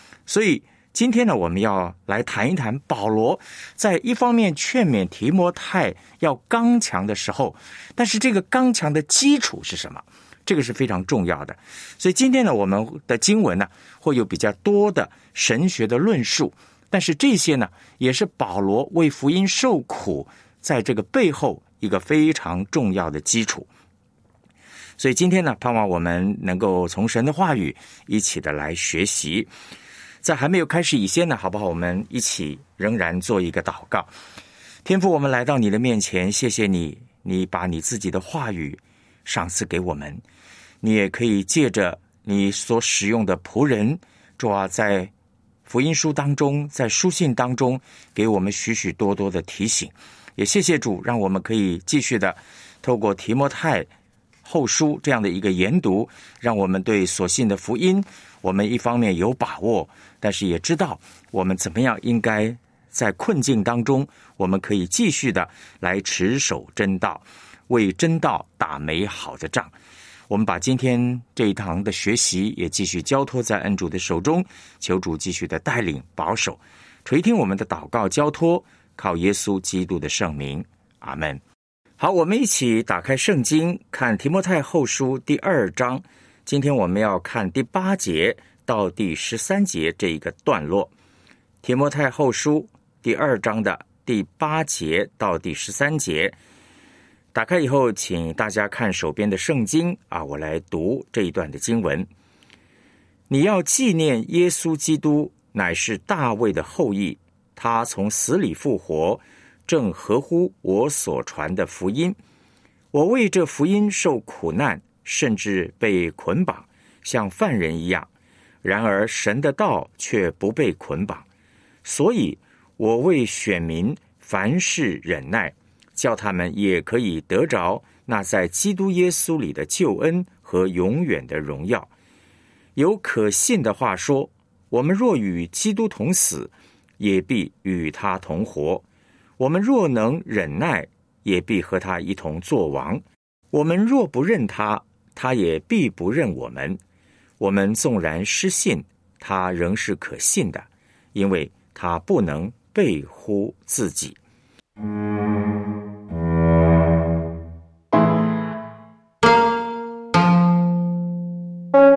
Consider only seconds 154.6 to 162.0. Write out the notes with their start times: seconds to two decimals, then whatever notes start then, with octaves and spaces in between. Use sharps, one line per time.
154.81 G#2
156.14 E2
157.93 A2 E3 E4 G#4 B4 C6
159.23 A#3 F5
160.14 F3
161.74 C#4